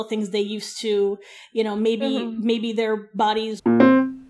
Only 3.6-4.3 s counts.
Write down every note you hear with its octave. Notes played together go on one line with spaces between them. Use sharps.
A#2
C4